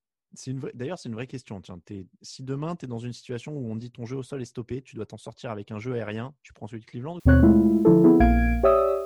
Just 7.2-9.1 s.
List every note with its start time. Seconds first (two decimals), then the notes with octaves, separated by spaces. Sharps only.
7.25 D#2 B2 C4 C#5 F#6
7.42 G#3 A3 E4 F4
7.85 D3 F3 E4 A4
8.04 B3 C4 E4 G#4
8.20 A#1 A#3 F5 G#6 D7
8.63 G4 C#5 D5 E5 D#6 E6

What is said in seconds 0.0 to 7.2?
vraie... D'ailleurs, c'est une vraie question. Tiens, si demain, tu es dans une situation où on dit ton jeu au sol est stoppé, tu dois t'en sortir avec un jeu aérien, tu prends celui de Cleveland ou